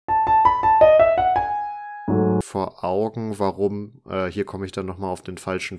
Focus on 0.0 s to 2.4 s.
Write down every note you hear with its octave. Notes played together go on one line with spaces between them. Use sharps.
A5
A5
B5
A5
D#5
E5
F#5
G#5
G#2 F#3 A3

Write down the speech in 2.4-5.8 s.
vor Augen, warum, äh, hier komme ich dann nochmal auf den falschen